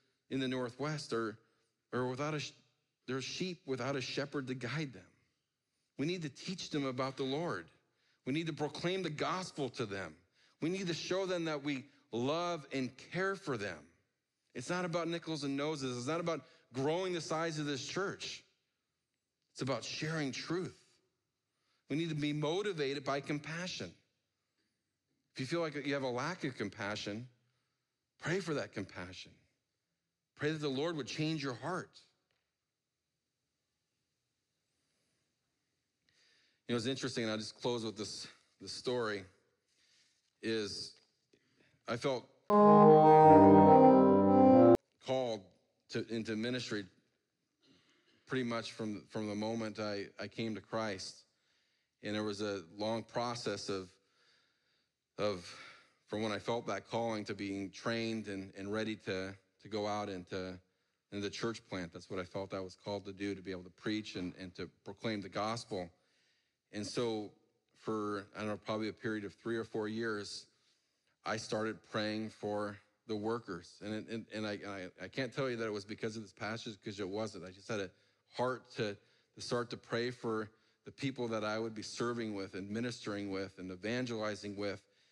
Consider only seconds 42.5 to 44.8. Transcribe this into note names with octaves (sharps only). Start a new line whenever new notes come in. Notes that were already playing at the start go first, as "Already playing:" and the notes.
Already playing: G#3
D#3
D#3
D#4
G2
D#3
C4
G3
G2
C4
A#2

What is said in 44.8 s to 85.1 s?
called to, into ministry pretty much from, from the moment I, I came to Christ. And there was a long process of, of from when I felt that calling to being trained and, and ready to, to go out into, into the church plant. That's what I felt I was called to do, to be able to preach and, and to proclaim the gospel. And so for, I don't know, probably a period of three or four years, I started praying for the workers. And, and, and, I, and I, I, can't tell you that it was because of this passage, because it wasn't. I just had a heart to, to start to pray for the people that I would be serving with and ministering with and evangelizing with.